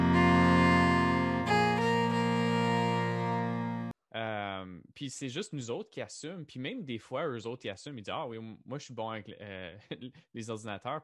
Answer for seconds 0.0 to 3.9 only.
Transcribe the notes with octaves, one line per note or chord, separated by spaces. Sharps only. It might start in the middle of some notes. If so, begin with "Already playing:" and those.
Already playing: F2 C3 F3 A#3
F4
A#2 F3 A#3 G#4
A#4
A#4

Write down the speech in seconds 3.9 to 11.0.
euh, puis c'est juste nous autres qui assument. Puis même des fois, eux autres, ils assument. Ils disent Ah oui, moi, je suis bon avec euh, les ordinateurs.